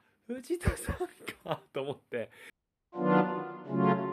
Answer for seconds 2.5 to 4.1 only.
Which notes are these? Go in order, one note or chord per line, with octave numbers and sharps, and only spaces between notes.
D#3 F#3 B3 D4 F4
C#3 F#3 A3 C#4 F4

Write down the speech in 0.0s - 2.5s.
藤田さんかと思って、